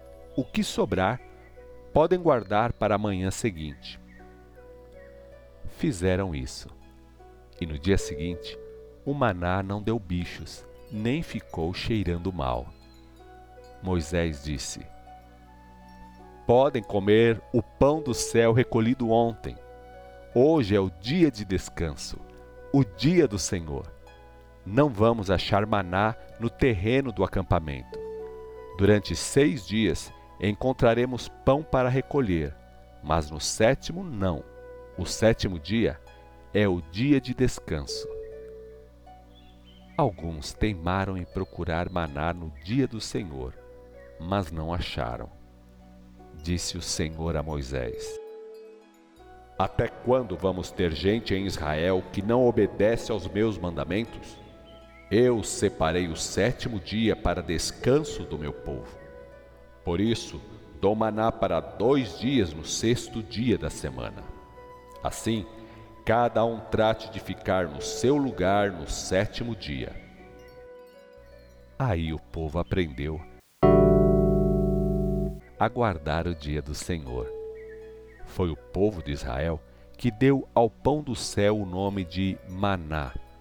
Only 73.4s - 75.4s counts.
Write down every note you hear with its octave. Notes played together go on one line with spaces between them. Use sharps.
A1 D3 G3 F#4 E5